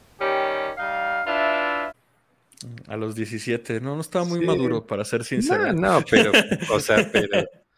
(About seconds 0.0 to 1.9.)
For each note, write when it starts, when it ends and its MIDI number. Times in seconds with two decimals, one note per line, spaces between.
0.20 0.70 51
0.20 0.70 55
0.20 0.70 61
0.20 0.70 67
0.78 1.21 55
0.78 1.21 63
0.78 1.21 77
1.26 1.86 62
1.26 1.86 64
1.26 1.86 65
1.26 1.86 71
1.26 1.86 76